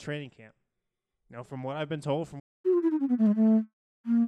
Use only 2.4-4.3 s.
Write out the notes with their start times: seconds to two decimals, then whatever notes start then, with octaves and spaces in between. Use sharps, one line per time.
2.65 F#4
2.73 F4
2.82 E4
2.91 D#4
3.00 C#4
3.09 B3
3.18 A3
3.26 G#3
3.35 A3
4.06 A#3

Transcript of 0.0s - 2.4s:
training camp? Now, from what I've been told, from